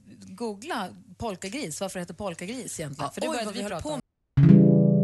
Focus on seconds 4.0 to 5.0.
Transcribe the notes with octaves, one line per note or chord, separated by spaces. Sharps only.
C#3
E3
G3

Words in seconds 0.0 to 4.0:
googla polkagris, varför heter polkagris egentligen. för det Oj, vad vi höll på om.